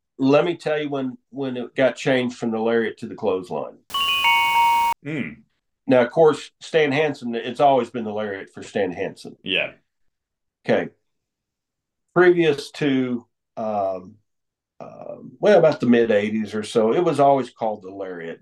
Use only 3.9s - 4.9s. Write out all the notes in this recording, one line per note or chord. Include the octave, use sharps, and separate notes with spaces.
C#6 F#7
F7
D#7 F#7
A#5 C#7 F7
A#5